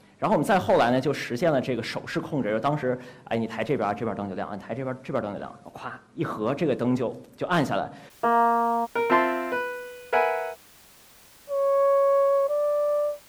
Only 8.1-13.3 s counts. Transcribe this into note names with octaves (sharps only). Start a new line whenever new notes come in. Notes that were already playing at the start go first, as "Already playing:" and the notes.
A#3
A#4
C4 F4 E5 A5 C6
B4
A#4 B4 E5 F#5 G#5
C#5
D5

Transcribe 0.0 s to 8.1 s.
然后我们再后来呢，就实现了这个手势控制。就当时，哎，你抬这边，这边灯就亮；你抬这边，这边灯就亮。咵一合，这个灯就就暗下来。